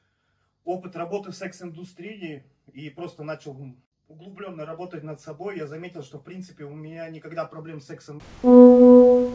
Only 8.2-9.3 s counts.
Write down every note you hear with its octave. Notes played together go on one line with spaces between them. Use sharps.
B3
B3